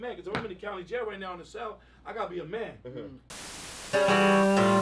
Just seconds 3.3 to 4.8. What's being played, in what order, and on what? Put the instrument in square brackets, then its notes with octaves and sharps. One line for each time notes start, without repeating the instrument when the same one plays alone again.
[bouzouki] G3 C#4 G#4
[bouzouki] E3 F#4 G#4 [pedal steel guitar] G3
[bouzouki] A2 F3 F4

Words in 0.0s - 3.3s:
man. Because if I'm in the county jail right now in the cell, I gotta be a man. Mm-hmm.